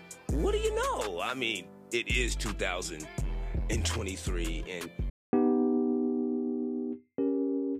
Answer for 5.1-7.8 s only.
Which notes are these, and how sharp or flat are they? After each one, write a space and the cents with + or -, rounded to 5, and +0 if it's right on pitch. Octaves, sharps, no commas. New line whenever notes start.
B3 -5 D#4 -10 G4 +0
C#4 +0 G4 +0 A#4 +10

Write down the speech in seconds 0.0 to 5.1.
What do you know? I mean, it is 2023, and